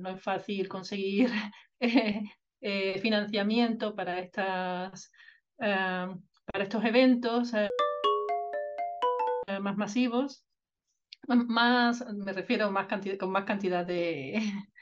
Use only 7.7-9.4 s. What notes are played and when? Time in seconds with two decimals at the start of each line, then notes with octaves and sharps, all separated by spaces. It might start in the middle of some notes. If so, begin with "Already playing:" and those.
Already playing: B4
7.79 D5 D6
8.04 G#4 C#6
8.29 F5
8.53 D5
8.78 F5
9.02 B4 B5
9.19 A5
9.27 B4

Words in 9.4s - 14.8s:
más masivos. Más, me refiero más con más cantidad de,